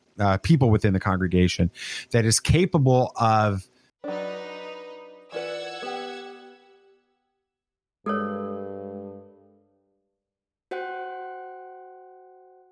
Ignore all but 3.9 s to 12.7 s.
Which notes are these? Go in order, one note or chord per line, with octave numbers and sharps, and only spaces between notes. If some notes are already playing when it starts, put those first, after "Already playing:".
F#3 D4 D#4 B4
E3 F4 B4 D5 F#5 E6 G#6
B3 G4 G5
G2 G#3 A4 A#4 C#5
F#4 C5 F#5 G5 F#6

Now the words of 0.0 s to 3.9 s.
uh, people within the congregation that is capable of